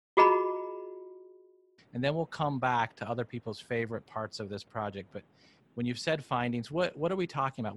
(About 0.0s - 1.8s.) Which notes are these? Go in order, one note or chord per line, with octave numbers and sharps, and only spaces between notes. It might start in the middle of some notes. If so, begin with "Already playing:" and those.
F4 F#4 G#4 D#5 A#5 B5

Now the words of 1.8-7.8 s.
and then we'll come back to other people's favorite parts of this project but when you've said findings, what what are we talking about?